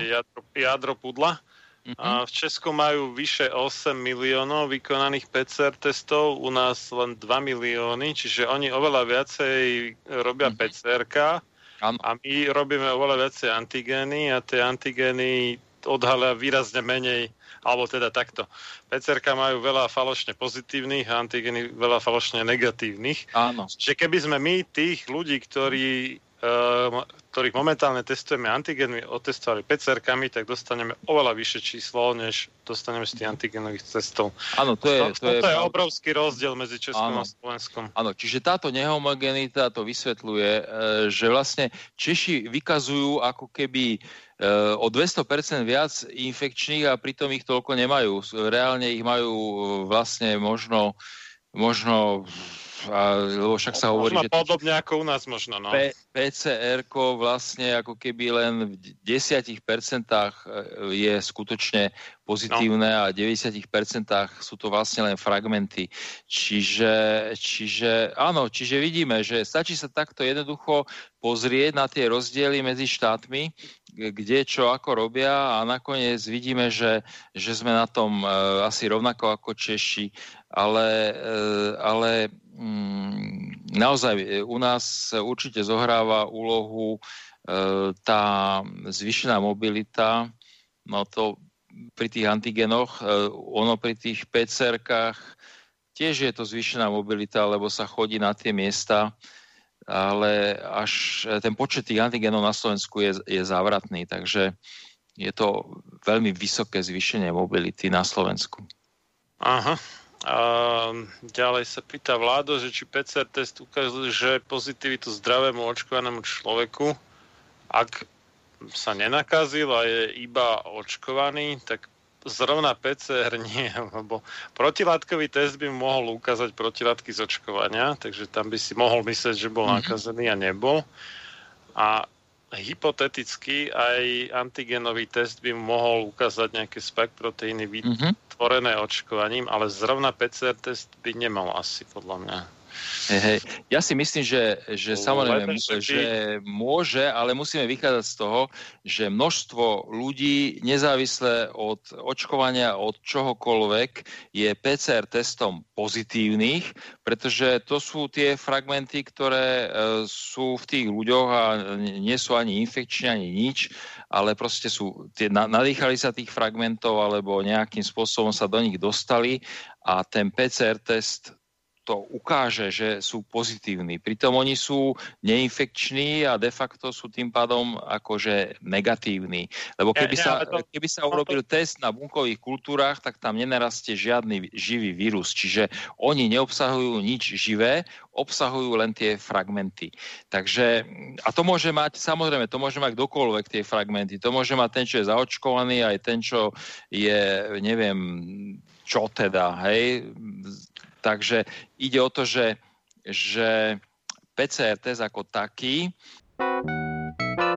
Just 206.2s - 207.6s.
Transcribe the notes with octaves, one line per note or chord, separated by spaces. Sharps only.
C4 F#4 B4
D#2 F#5
B1 E5 C#7
F3 F4 B4 D5 E6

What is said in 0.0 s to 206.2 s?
jadro, jadro pudla. A v Česku majú vyše 8 miliónov vykonaných PCR testov, u nás len 2 milióny, čiže oni oveľa viacej robia Mhm. PCR-ka Áno. a my robíme oveľa viacej antigény a tie antigény odhalia výrazne menej, alebo teda takto. PCR-ka majú veľa falošne pozitívnych a antigény veľa falošne negatívnych. Áno. Že keby sme my tých ľudí, ktorí, uh, ktorých momentálne testujeme antigenmi, otestovali PCR-kami, tak dostaneme oveľa vyššie číslo, než dostaneme z tých antigenových testov. Áno, to je, To, to je, toto je obrovský rozdiel medzi Českom Áno. a Slovenskom. Áno, čiže táto nehomogenita to vysvetľuje, e, že vlastne Češi vykazujú ako keby e, o 200% viac infekčných a pritom ich toľko nemajú. Reálne ich majú e, vlastne možno, možno a, lebo však sa hovorí, Možno že podobne ako u nás možno, no. P- PCR vlastne ako keby len v 10% je skutočne pozitívne a v 90% sú to vlastne len fragmenty. Čiže, čiže áno, čiže vidíme, že stačí sa takto jednoducho pozrieť na tie rozdiely medzi štátmi, kde čo ako robia a nakoniec vidíme, že, že sme na tom e, asi rovnako ako Češi, ale, e, ale naozaj e, u nás určite zohráva úlohu e, tá zvýšená mobilita, no to pri tých antigenoch, e, ono pri tých PCR-kách tiež je to zvýšená mobilita, lebo sa chodí na tie miesta, ale až ten počet tých antigenov na Slovensku je, je závratný, takže je to veľmi vysoké zvýšenie mobility na Slovensku. Aha. A ďalej sa pýta vládo, že či PCR test ukazuje pozitivitu zdravému očkovanému človeku. Ak sa nenakazil a je iba očkovaný, tak zrovna PCR nie, lebo protilátkový test by mohol ukázať protilátky z očkovania, takže tam by si mohol myslieť, že bol Mhm. nakazený a nebol. A hypoteticky aj antigenový test by mohol ukázať nejaké spike proteíny Mhm. Vytvorené očkovaním, ale zrovna PCR test by nemal asi, podľa mňa. Hej, hej. Ja si myslím, že, že samozrejme, že môže, ale musíme vychádzať z toho, že množstvo ľudí, nezávisle od očkovania, od čohokoľvek, je PCR testom pozitívnych, pretože to sú tie fragmenty, ktoré e, sú v tých ľuďoch a nie sú ani infekčné, ani nič, ale proste sú, tie, na, nadýchali sa tých fragmentov alebo nejakým spôsobom sa do nich dostali a ten PCR test to ukáže, že sú pozitívni. Pritom oni sú neinfekční a de facto sú tým pádom akože negatívni. Lebo keby, ja, sa, to- keby sa no to- urobil test na bunkových kultúrach, tak tam nenarastie žiadny živý vírus. Čiže oni neobsahujú nič živé, obsahujú len tie fragmenty. Takže, a to môže mať, samozrejme, to môže mať kdokoľvek tie fragmenty. To môže mať ten, čo je zaočkovaný, aj ten, čo je, neviem, čo teda, hej. Takže ide o to, že, že PCR test ako taký